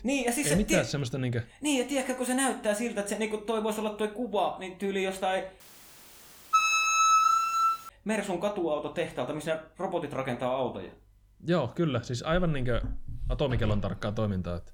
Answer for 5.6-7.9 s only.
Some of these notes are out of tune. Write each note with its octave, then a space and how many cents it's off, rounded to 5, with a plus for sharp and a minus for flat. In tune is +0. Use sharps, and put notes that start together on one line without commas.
E6 -20
E6 +20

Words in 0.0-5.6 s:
Niin, ja siis Ei mitään tie... semmoista niinkö... Niin, ja tiedätkö, kun se näyttää siltä, että se niinku, toi voisi olla tuo kuva, niin tyyli jostain